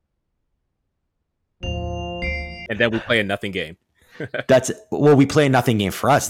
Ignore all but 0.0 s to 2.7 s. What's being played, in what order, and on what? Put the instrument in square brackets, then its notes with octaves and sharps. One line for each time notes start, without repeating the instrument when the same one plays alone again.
[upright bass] D#2 A2 [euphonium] F3 [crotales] F7
[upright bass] D2 E3 [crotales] C7 D7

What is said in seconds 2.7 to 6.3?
And, then we play a nothing game. That's well, we play a nothing game for us.